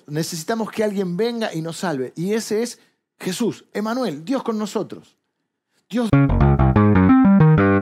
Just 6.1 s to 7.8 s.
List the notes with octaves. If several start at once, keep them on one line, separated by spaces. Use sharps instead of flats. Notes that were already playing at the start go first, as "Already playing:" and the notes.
C#3
F#1
C#2
C2
G#2
F#2
C4
G3
D#3
G2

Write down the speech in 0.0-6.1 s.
necesitamos que alguien venga y nos salve. Y ese es Jesús, Emanuel, Dios con nosotros. Dios